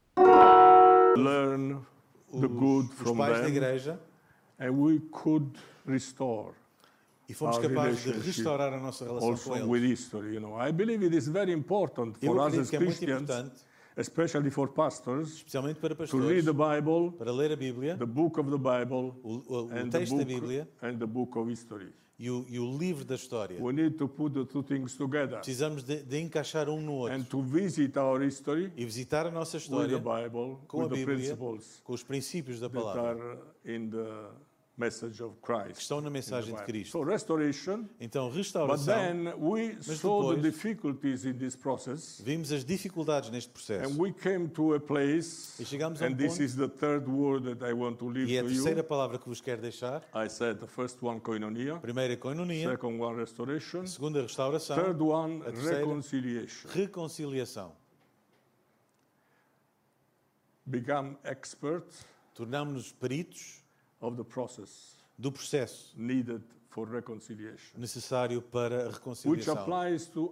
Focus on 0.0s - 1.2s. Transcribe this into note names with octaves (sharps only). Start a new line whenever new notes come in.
F#4
A#4
E4
F#5